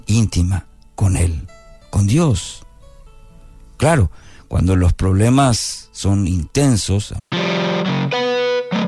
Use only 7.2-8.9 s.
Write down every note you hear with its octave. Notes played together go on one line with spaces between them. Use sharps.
F3 G3
C#3 F#3
B4 F#5
F#3 A3